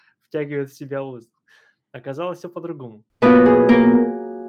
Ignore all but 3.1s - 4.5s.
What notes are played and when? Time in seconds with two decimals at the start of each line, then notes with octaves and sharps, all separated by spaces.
3.22 B2 F#3 A#3 B3 F4 B4
3.46 G#4
3.69 A#3 A#4